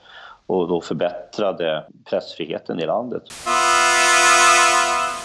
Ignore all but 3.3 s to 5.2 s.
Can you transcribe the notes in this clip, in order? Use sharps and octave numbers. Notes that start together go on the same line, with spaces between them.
B3 F4 E5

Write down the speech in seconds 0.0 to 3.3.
och då förbättrade pressfriheten i landet.